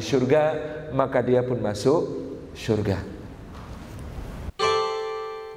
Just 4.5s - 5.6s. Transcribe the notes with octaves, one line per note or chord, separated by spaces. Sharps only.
G4 A4 C5 D5 E5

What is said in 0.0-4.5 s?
surga maka dia pun masuk surga.